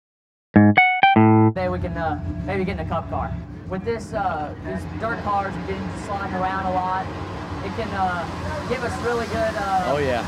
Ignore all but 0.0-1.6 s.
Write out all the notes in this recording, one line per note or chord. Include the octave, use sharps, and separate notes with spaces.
G#2
F#5
G5
A2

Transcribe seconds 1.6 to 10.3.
day we can uh, maybe get in a cup car. With this uh, these dirt cars, we can slide around a lot. It can uh, give us really good. oh yeah.